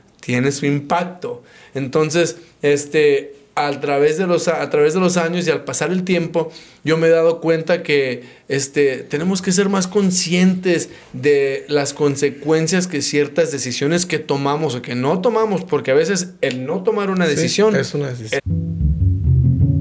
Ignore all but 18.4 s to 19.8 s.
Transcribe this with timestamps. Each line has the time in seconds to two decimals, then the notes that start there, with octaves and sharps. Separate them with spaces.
18.46 F#2 E3
18.80 C#2 D3
19.00 F#2
19.24 E2 C3
19.44 C3 F3 A3 C4
19.60 F2 A#2 D3 C#4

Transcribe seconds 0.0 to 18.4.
tiene su impacto. Entonces, este, a través de los, a través de los años y al pasar el tiempo, yo me he dado cuenta que este, tenemos que ser más conscientes de las consecuencias que ciertas decisiones que tomamos o que no tomamos, porque a veces el no tomar una Sí, decisión es una decisión.